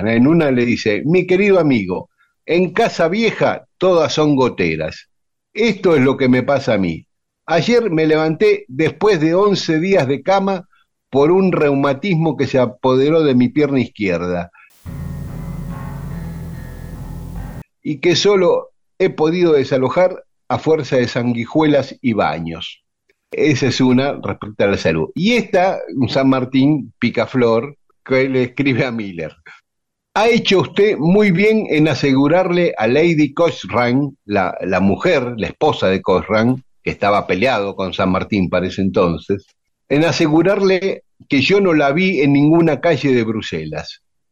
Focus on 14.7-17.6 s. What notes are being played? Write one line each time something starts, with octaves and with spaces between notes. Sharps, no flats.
F1 E2 C#3 F#3
F1 E2 C#3 F#3
F1 E2 C#3 F#3
E1 D2 C3 E3
E1 D2 C3 E3
E1 D2 C3 E3
E1 D2 C3 E3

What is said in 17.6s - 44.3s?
y que solo he podido desalojar a fuerza de sanguijuelas y baños. Esa es una respecto a la salud. Y esta, un San Martín picaflor, que le escribe a Miller. Ha hecho usted muy bien en asegurarle a Lady Cochrane, la, la mujer, la esposa de Cochrane, que estaba peleado con San Martín para ese entonces, en asegurarle que yo no la vi en ninguna calle de Bruselas.